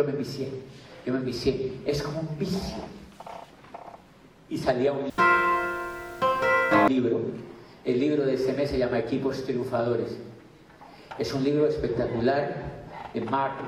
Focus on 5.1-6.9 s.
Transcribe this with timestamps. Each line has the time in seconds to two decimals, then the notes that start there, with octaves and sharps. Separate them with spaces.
5.18 F4 A#4 C5 E5
6.22 C4
6.42 A#4 E5
6.71 G#2 C#3 G#3 A3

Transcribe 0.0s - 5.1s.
me envicié, yo me envicié. Es como un vicio. Y salía un